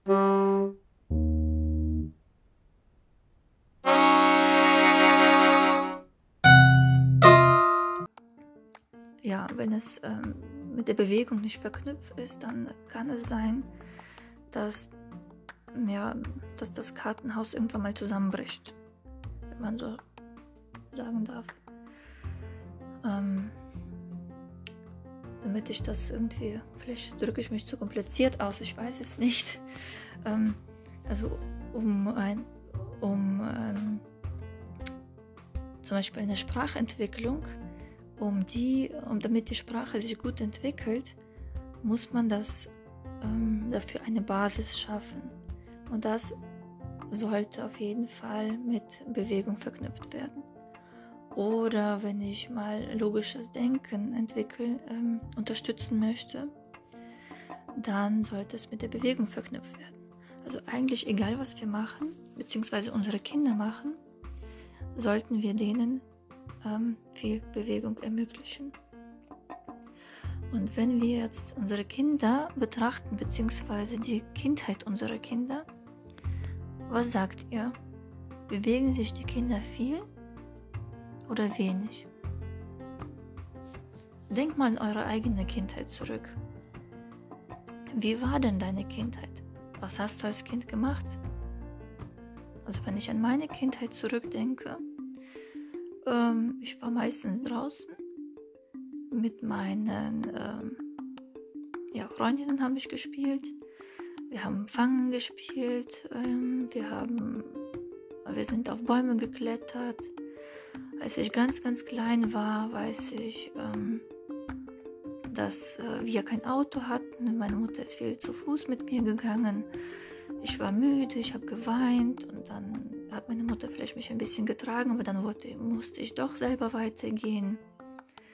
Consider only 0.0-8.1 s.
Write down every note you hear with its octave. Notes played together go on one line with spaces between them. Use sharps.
G3
D#2
F#3 C#4 D#4
E2 C3 F#5
F4 D#5 E5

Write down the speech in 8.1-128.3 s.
ja, wenn es ähm, mit der Bewegung nicht verknüpft ist, dann kann es sein, dass, ja, dass das Kartenhaus irgendwann mal zusammenbricht, wenn man so sagen darf. Ähm, damit ich das irgendwie, vielleicht drücke ich mich zu kompliziert aus, ich weiß es nicht. Ähm, also um ein, um ähm, zum Beispiel eine Sprachentwicklung, um die, um damit die Sprache sich gut entwickelt, muss man das ähm, dafür eine Basis schaffen. Und das sollte auf jeden Fall mit Bewegung verknüpft werden. Oder wenn ich mal logisches Denken entwickeln, ähm, unterstützen möchte, dann sollte es mit der Bewegung verknüpft werden. Also eigentlich egal, was wir machen, beziehungsweise unsere Kinder machen, sollten wir denen ähm, viel Bewegung ermöglichen. Und wenn wir jetzt unsere Kinder betrachten, beziehungsweise die Kindheit unserer Kinder, was sagt ihr? Bewegen sich die Kinder viel oder wenig? Denk mal an eure eigene Kindheit zurück. Wie war denn deine Kindheit? Was hast du als Kind gemacht? Also wenn ich an meine Kindheit zurückdenke, ähm, ich war meistens draußen mit meinen ähm, ja, Freundinnen haben ich gespielt. Wir haben Fangen gespielt. Ähm, wir haben, wir sind auf Bäume geklettert. Als ich ganz, ganz klein war, weiß ich, ähm, dass äh, wir kein Auto hatten. Meine Mutter ist viel zu Fuß mit mir gegangen. Ich war müde, ich habe geweint und dann hat meine Mutter vielleicht mich ein bisschen getragen, aber dann wollte, musste ich doch selber weitergehen.